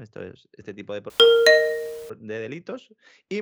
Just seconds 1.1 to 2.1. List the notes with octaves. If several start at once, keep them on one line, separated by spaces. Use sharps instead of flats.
A#4
D#5